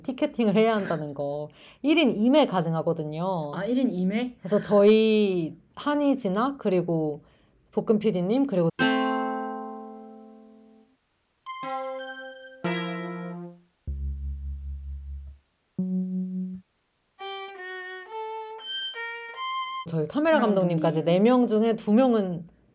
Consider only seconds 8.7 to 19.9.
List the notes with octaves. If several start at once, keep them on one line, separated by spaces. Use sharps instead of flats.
A3 C4 C5
C6
C4
G6
F3 E4 A#4
C#2
F#3
G4
F#4
A4
G6
A#4
C6